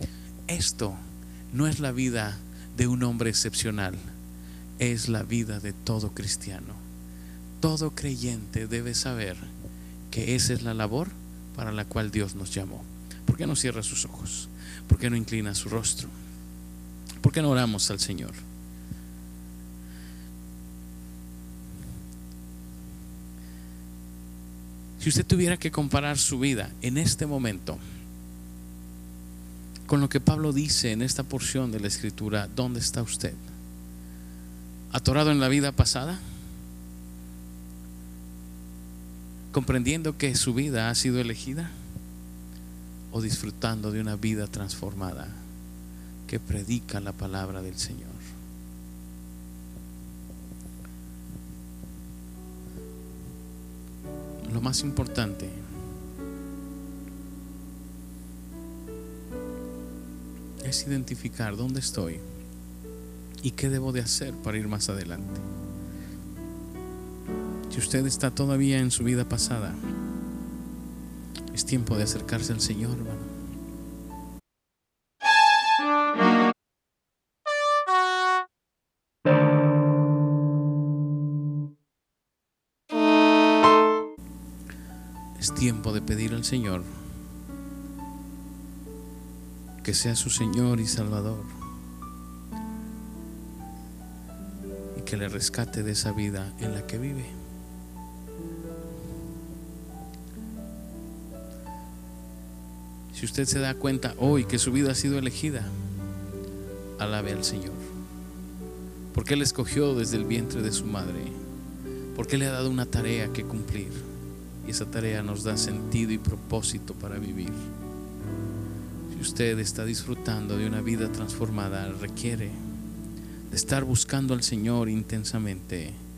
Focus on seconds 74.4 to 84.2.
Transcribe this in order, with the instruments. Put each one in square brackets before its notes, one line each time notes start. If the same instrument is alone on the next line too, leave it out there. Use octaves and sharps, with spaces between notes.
[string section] G#5 A5
D4
F#3 A#3 D4 D#4 F#4
[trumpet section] D5
F#4
[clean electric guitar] D3 D#3 C5 D5
[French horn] A3 [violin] D#4
[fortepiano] A4 C6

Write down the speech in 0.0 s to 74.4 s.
Esto no es la vida de un hombre excepcional, es la vida de todo cristiano. Todo creyente debe saber que esa es la labor para la cual Dios nos llamó. ¿Por qué no cierra sus ojos? ¿Por qué no inclina su rostro? ¿Por qué no oramos al Señor? Si usted tuviera que comparar su vida en este momento con lo que Pablo dice en esta porción de la escritura, ¿dónde está usted? ¿Atorado en la vida pasada? ¿Comprendiendo que su vida ha sido elegida? ¿O disfrutando de una vida transformada que predica la palabra del Señor? Lo más importante es identificar dónde estoy y qué debo de hacer para ir más adelante. Si usted está todavía en su vida pasada, es tiempo de acercarse al Señor, hermano.